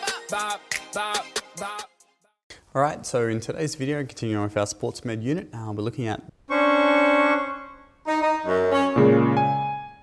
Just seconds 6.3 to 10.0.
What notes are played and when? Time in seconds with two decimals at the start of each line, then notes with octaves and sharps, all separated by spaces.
6.50 C#4 D4 C5 C#6
8.07 D#4
8.21 D#4
8.44 F#2
8.72 C#4
8.96 A#2 C#3 G#3
9.37 G#5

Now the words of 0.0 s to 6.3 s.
bop, bop, bop. Alright, so in today's video, continuing with our sports med unit, uh, we're looking at